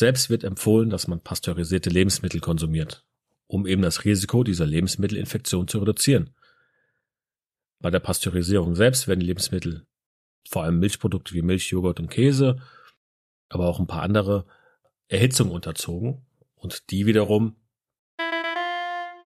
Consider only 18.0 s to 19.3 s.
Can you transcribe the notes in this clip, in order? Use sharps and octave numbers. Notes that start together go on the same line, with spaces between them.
E4
E4
E4
F4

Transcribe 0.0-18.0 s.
selbst wird empfohlen, dass man pasteurisierte Lebensmittel konsumiert, um eben das Risiko dieser Lebensmittelinfektion zu reduzieren. Bei der Pasteurisierung selbst werden Lebensmittel, vor allem Milchprodukte wie Milch, Joghurt und Käse, aber auch ein paar andere Erhitzung unterzogen und die wiederum